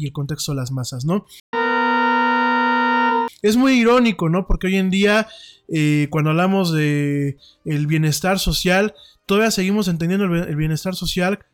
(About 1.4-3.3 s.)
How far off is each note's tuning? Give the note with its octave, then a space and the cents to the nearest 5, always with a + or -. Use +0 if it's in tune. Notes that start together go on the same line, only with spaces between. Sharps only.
B3 +0 A#4 -15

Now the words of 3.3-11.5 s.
Es muy irónico, ¿no? Porque hoy en día, eh, cuando hablamos de el bienestar social, todavía seguimos entendiendo el bienestar social